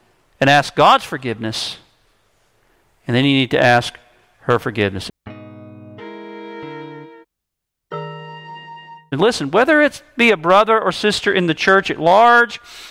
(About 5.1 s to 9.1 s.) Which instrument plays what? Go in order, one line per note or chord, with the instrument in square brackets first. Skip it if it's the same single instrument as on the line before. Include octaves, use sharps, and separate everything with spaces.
[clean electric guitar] G#2 B2 D#4
[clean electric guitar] G#3 [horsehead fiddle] E4 A#4
[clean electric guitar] D3
[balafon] D#3 G#4 [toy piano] A#4 E6 [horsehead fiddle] A#5